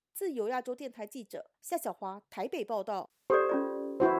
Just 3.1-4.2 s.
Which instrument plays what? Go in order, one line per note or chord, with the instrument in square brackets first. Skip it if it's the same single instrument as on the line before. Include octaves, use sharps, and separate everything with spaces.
[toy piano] G4 A4 D5 [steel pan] C5
[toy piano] C#4 F4 D5
[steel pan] E4 F#4 C5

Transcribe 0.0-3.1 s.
自由亚洲电台记者夏小华台北报道。